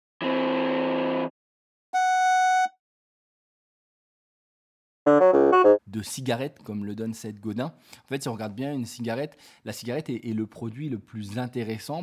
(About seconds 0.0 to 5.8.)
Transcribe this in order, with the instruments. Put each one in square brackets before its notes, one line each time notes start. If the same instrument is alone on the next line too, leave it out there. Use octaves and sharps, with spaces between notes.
[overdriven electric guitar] E3 C4
[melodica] F#5
[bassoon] D3
F#3
C#2
F#4
G#2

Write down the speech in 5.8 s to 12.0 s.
cigarette, comme le donne Seth Godin. En fait, si on regarde bien une cigarette, la cigarette est, le produit le plus intéressant.